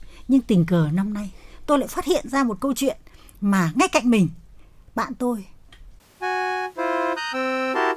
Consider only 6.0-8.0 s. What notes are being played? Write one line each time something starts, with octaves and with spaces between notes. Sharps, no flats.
F#4 G#5
E4 F4 C5
A#5 D#6 F#6 G6
C4 G5 E6
E4 F#4 G4 A#4 A5 C6